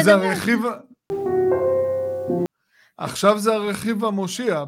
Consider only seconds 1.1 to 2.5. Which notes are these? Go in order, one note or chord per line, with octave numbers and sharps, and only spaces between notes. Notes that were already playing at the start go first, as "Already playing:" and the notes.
Already playing: E3 G4
F#4
C5
C#3 F3